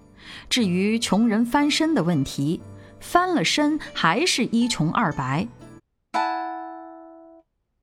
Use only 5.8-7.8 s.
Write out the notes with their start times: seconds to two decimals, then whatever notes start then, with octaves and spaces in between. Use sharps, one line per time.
6.14 E4 F#5 G#5 A5